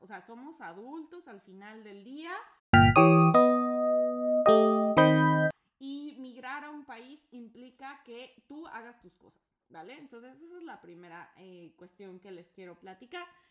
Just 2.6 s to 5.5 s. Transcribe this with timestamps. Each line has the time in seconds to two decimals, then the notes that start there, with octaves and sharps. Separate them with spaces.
2.73 G1 A#2 G5 F6 B6
2.96 E3 G4 C#5 D#6
3.34 B3 D#5
4.46 A3 G4 D#5
4.97 D#3 C4 D#5 B5 G6